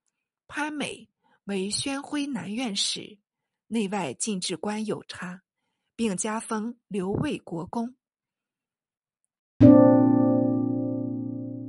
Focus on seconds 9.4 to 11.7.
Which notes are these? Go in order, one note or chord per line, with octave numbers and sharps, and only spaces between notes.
A#2 C4 D4 D5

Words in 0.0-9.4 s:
潘美为宣徽南院使，内外进制官有差，并加封刘卫国公。